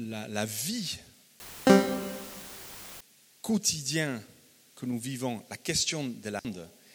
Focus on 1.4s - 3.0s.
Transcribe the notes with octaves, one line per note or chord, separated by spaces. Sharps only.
G3 C4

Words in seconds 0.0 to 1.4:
la, vie